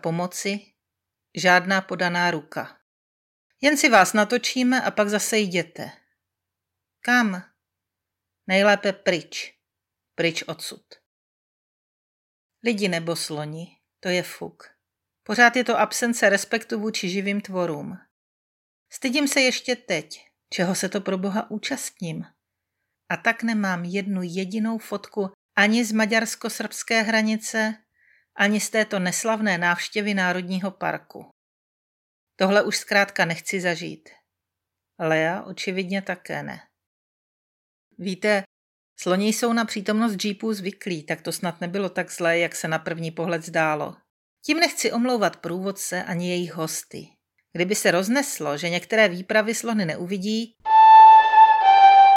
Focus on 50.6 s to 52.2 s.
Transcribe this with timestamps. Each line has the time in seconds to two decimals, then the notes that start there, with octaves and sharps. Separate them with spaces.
50.68 A5
51.63 G5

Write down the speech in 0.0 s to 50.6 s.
pomoci, žádná podaná ruka. Jen si vás natočíme a pak zase jděte. Kam? Nejlépe pryč. Pryč odsud. Lidi nebo sloni, to je fuk. Pořád je to absence respektu vůči živým tvorům. Stydím se ještě teď, čeho se to pro boha účastním. A tak nemám jednu jedinou fotku ani z maďarsko-srbské hranice, ani z této neslavné návštěvy Národního parku. Tohle už zkrátka nechci zažít. Lea očividně také ne. Víte, sloni jsou na přítomnost jeepů zvyklí, tak to snad nebylo tak zlé, jak se na první pohled zdálo. Tím nechci omlouvat průvodce ani jejich hosty. Kdyby se rozneslo, že některé výpravy slony neuvidí,